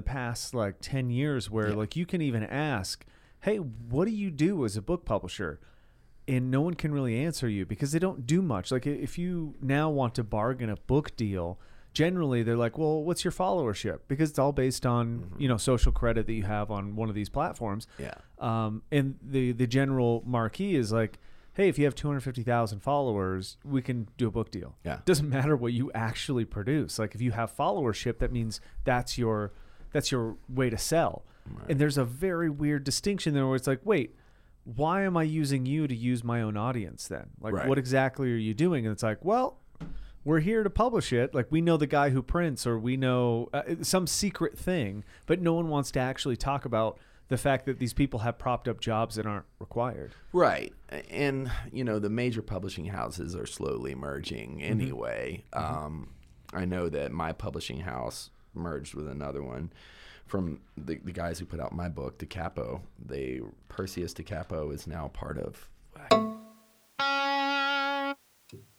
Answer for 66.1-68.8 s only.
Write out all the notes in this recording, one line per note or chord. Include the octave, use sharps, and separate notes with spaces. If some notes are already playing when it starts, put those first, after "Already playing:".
A3
C#4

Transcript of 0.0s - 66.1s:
past like ten years, where Yeah. like you can even ask, "Hey, what do you do as a book publisher?" and no one can really answer you because they don't do much. Like if you now want to bargain a book deal, generally they're like, "Well, what's your followership?" Because it's all based on you know social credit that you have on one of these platforms. Mm-hmm. Yeah. Um, and the the general marquee is like, "Hey, if you have two hundred fifty thousand followers, we can do a book deal." Yeah. It doesn't matter what you actually produce. Like if you have followership, that means that's your that's your way to sell. And there's a very weird distinction there where it's like, wait, why am I using you to use my own audience then? Like, Right. what exactly are you doing? And it's like, well, we're here to publish it. Like, we know the guy who prints, or we know uh, some secret thing, but no one wants to actually talk about the fact that these people have propped up jobs that aren't required. Right. And, you know, the major publishing houses are slowly merging mm-hmm. anyway. Mm-hmm. Um, I know that my publishing house merged with another one from the, the guys who put out my book, Da Capo. They Perseus Da Capo is now part of I